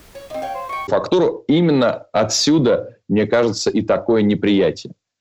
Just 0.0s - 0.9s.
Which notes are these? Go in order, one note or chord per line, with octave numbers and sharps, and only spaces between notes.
C#5
C4 D#4
C#5 F5 G5
C5
D#5 G5 C#6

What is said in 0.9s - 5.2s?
фактуру. Именно отсюда, мне кажется, и такое неприятие